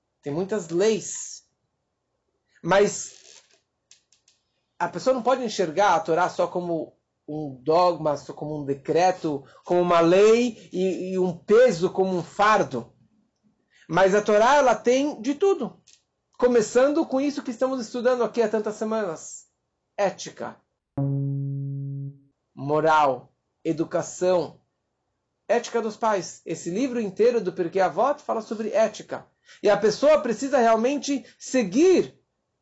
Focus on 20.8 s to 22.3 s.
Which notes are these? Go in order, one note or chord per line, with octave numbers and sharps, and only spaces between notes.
C#3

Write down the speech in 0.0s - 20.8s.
Tem muitas leis. Mas a pessoa não pode enxergar a Torá só como um dogma, como um decreto, como uma lei e, e um peso, como um fardo. Mas a Torá ela tem de tudo. Começando com isso que estamos estudando aqui há tantas semanas: ética,